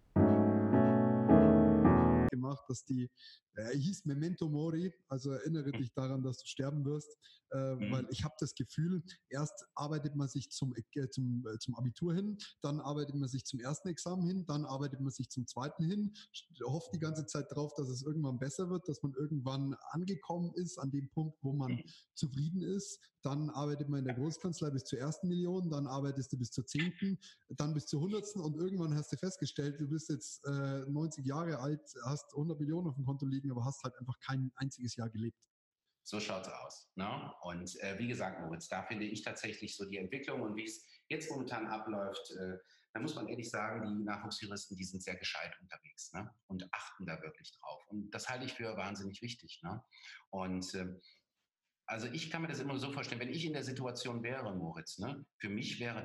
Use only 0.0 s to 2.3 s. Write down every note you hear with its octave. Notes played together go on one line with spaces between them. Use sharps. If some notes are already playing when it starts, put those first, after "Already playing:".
G#2 F#3 A3 C#4
B2 A3 C#4
E2 D#3 A3 C#4 G#4
E2 B2 A3 C#4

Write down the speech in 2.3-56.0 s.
gemacht, dass die, äh, hieß Memento Mori, also erinnere mhm. dich daran, dass du sterben wirst, äh, mhm. weil ich habe das Gefühl, erst arbeitet man sich zum, äh, zum, äh, zum Abitur hin, dann arbeitet man sich zum ersten Examen hin, dann arbeitet man sich zum zweiten hin, hofft die ganze Zeit drauf, dass es irgendwann besser wird, dass man irgendwann angekommen ist an dem Punkt, wo man mhm. zufrieden ist. Dann arbeitet man in der Großkanzlei bis zur ersten Million, dann arbeitest du bis zur zehnten, dann bis zur hundertsten und irgendwann hast du festgestellt, du bist jetzt äh, 90 Jahre alt, hast 100 Millionen auf dem Konto liegen, aber hast halt einfach kein einziges Jahr gelebt. So schaut es aus. Ne? Und äh, wie gesagt, Moritz, da finde ich tatsächlich so die Entwicklung und wie es jetzt momentan abläuft, äh, da muss man ehrlich sagen, die Nachwuchsjuristen, die sind sehr gescheit unterwegs ne? und achten da wirklich drauf. Und das halte ich für wahnsinnig wichtig. Ne? Und äh, also ich kann mir das immer so vorstellen, wenn ich in der Situation wäre, Moritz, ne, für mich wäre